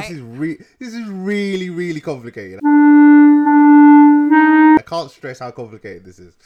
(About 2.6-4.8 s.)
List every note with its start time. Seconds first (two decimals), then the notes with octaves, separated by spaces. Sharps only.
2.64 D4
3.45 D4
4.28 D#4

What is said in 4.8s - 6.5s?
I can't stress how complicated this is.